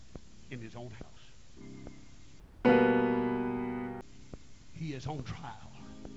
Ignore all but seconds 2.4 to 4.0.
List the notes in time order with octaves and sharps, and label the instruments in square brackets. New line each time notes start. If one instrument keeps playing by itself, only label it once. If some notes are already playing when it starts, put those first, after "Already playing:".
[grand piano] B2 G3 A#3 B3 B4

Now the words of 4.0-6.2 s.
He is on trial